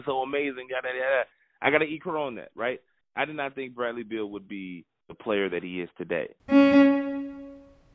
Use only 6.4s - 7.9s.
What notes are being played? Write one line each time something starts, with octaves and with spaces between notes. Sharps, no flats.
C#4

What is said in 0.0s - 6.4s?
so amazing." Yada yada. I got to eat on that, right? I did not think Bradley Beal would be the player that he is today.